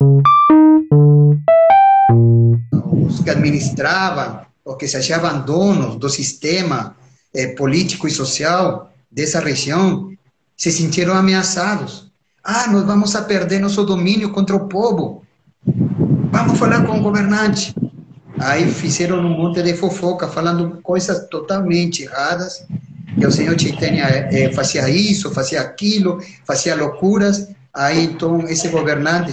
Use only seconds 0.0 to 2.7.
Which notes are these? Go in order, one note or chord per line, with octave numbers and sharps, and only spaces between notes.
C#3
D6
D#4
D3
E5
G5
A#2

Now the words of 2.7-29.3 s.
os que administravam, os que se achavam donos do sistema eh, político e social dessa região, se sentiram ameaçados. Ah, nós vamos a perder nosso domínio contra o povo. Vamos falar com o governante. Aí fizeram um monte de fofoca, falando coisas totalmente erradas, que o senhor Chaitanya é, fazia isso, fazia aquilo, fazia loucuras, Aí então esse governante